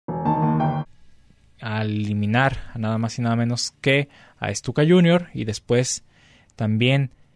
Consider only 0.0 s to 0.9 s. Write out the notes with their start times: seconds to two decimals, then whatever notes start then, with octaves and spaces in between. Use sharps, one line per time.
0.08 E1
0.25 D#3 A5
0.42 D#2
0.60 G1 G5